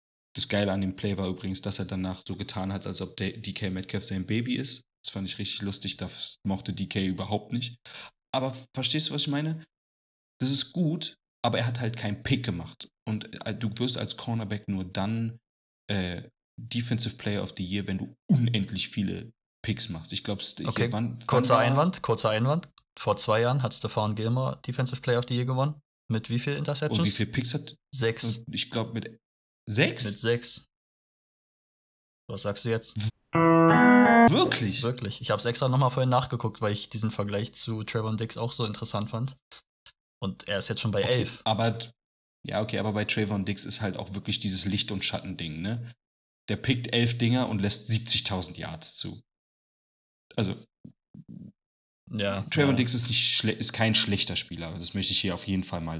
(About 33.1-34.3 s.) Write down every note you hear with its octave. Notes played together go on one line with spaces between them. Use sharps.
E3
G#3 B3
A#3